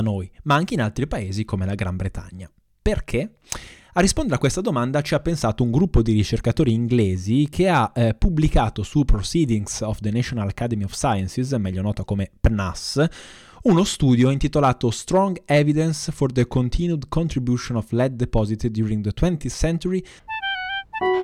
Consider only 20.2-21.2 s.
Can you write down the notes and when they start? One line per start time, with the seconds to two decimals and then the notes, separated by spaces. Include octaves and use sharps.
20.28 A5
20.41 G5
20.55 F#5
20.69 G5
20.93 A5
21.01 F#4 B5